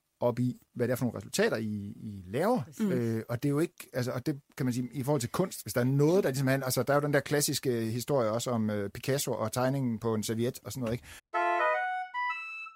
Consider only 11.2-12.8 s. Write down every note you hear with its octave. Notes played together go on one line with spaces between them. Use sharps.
F4 A4 E5
B4 D#5
F#5
B5
E6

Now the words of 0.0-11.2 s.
op i, hvad det er for nogle resultater, I, I laver. Mm. Øh, og det er jo ikke, altså, og det kan man sige, i forhold til kunst, hvis der er noget, der ligesom handler, altså der er jo den der klassiske historie også om øh, Picasso og tegningen på en serviet og sådan noget, ikke?